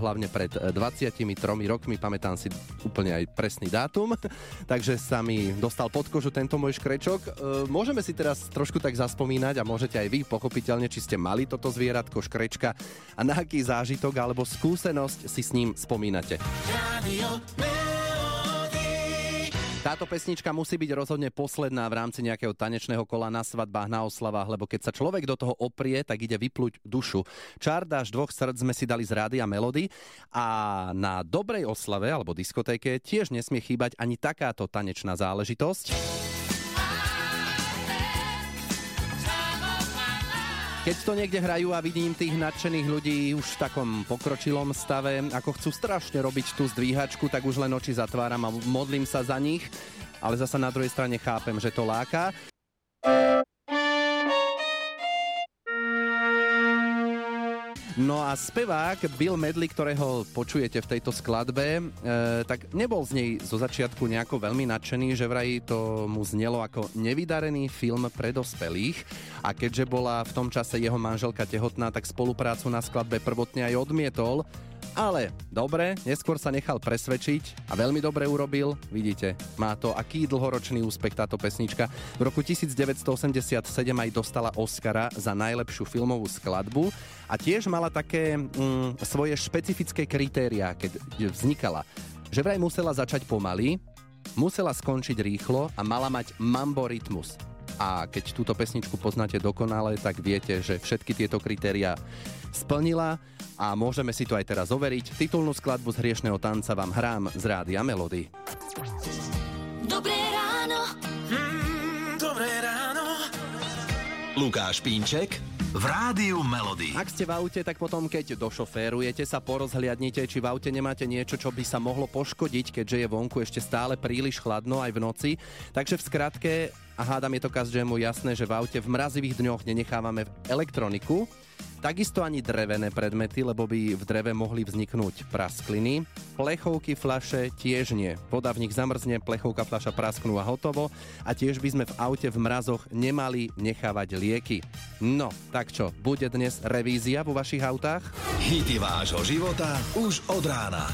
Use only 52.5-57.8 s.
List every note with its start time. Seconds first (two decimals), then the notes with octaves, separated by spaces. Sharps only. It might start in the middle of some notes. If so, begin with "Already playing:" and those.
53.05 C4 D5 E5
53.69 D4 D5
54.27 C#5 A#5
54.58 D#5
54.99 F5
55.67 A#3 A#4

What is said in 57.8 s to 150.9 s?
No a spevák Bill Medley, ktorého počujete v tejto skladbe, e, tak nebol z nej zo začiatku nejako veľmi nadšený, že vraj to mu znelo ako nevydarený film pre dospelých. A keďže bola v tom čase jeho manželka tehotná, tak spoluprácu na skladbe prvotne aj odmietol. Ale dobre, neskôr sa nechal presvedčiť a veľmi dobre urobil. Vidíte, má to aký dlhoročný úspech táto pesnička. V roku 1987 aj dostala Oscara za najlepšiu filmovú skladbu a tiež mala také mm, svoje špecifické kritériá, keď vznikala. Že vraj musela začať pomaly, musela skončiť rýchlo a mala mať mambo rytmus. A keď túto pesničku poznáte dokonale, tak viete, že všetky tieto kritéria splnila a môžeme si to aj teraz overiť. Titulnú skladbu z hriešného tanca vám hrám z rádia Melody. Dobré ráno. Mm, dobré ráno. Lukáš Pínček v Rádiu Melody. Ak ste v aute, tak potom, keď došoférujete, sa porozhliadnite, či v aute nemáte niečo, čo by sa mohlo poškodiť, keďže je vonku ešte stále príliš chladno aj v noci. Takže v skratke, a hádam je to každému jasné, že v aute v mrazivých dňoch nenechávame elektroniku, Takisto ani drevené predmety, lebo by v dreve mohli vzniknúť praskliny. Plechovky, flaše tiež nie. Voda v nich zamrzne, plechovka, fľaša prasknú a hotovo. A tiež by sme v aute v mrazoch nemali nechávať lieky. No, tak čo, bude dnes revízia vo vašich autách? Hity vášho života už od rána.